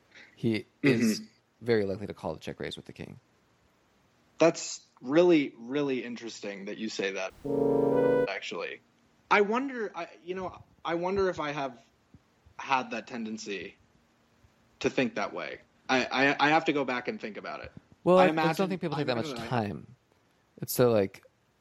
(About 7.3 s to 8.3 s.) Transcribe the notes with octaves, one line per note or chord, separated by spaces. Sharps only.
C#3 E3 G3 A#3 A4
B4